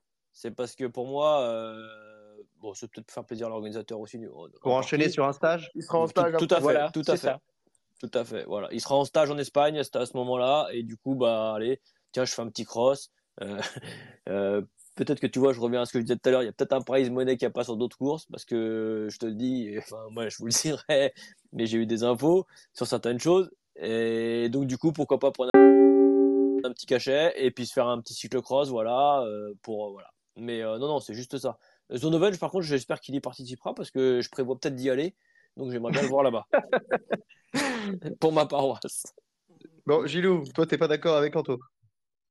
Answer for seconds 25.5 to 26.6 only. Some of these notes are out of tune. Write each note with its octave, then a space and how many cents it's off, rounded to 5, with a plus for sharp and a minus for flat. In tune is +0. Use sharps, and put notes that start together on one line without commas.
C#4 +0 G4 +5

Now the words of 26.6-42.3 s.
un petit cachet et puis se faire un petit cyclocross, voilà, euh, pour voilà. Mais non non, c'est juste ça. Zonoven, par contre, j'espère qu'il y participera parce que je prévois peut-être d'y aller, donc j'aimerais bien le voir là-bas pour ma paroisse. Bon, Gilou, toi t'es pas d'accord avec Anto